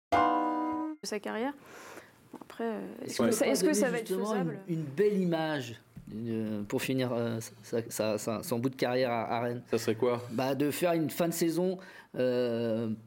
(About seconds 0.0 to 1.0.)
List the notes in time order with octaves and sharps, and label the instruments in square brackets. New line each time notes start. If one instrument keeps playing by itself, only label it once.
[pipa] E3 G3 B3 [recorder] D#4 [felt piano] F5 C6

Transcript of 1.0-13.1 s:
sa carrière. après, euh, est-ce que, ça, est que ça va être faisable? une, une belle image pour finir euh, son bout de carrière à, Rennes. Ça serait quoi? Bah, De faire une fin de saison euh,